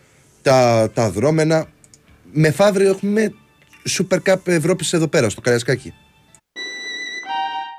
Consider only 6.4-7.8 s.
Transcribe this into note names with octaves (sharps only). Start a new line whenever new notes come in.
B6
G5 A#5